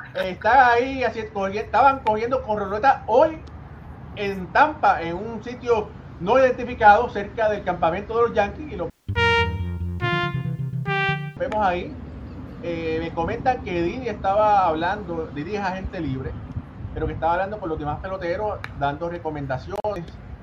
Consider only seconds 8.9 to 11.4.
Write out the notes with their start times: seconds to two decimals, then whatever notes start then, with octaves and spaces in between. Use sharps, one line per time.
9.08 G2
9.16 F2 A2 A#4
9.37 E2 G2
9.59 F2
9.80 F2
10.02 A#2 D3 F4
10.12 D3 F3
10.23 D3 F3
10.34 C3 E3
10.45 C3 E3
10.59 C3 E3
10.73 C3 E3
10.87 D3 F3 G4
11.08 D3 F3